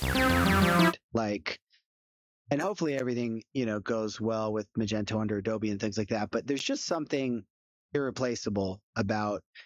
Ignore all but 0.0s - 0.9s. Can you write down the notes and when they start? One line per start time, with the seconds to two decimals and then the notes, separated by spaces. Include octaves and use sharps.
0.02 C2
0.15 C4
0.29 F2
0.46 G3
0.62 F3
0.79 E4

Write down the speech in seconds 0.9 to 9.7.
Mm-hmm. Like and hopefully everything, you know, goes well with Magento under Adobe and things like that. But there's just something irreplaceable about